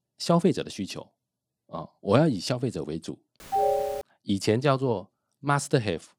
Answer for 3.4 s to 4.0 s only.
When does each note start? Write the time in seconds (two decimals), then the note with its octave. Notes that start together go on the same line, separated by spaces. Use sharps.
3.52 G5
3.55 G#4
3.58 D5
3.62 C#5